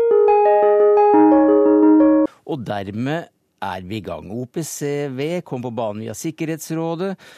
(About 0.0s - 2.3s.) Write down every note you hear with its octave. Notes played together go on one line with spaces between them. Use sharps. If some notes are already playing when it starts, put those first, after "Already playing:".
Already playing: A#4
G#4
G#5
D#5
G#4
G#4
G#5
D#4
C#5
G#4
D#4
D#4
C#5